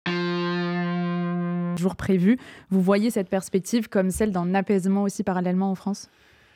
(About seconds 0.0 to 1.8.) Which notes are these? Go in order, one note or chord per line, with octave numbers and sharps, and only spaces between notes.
F3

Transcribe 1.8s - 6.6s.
jours prévue, vous voyez cette perspective comme celle d'un apaisement aussi parallèlement en France?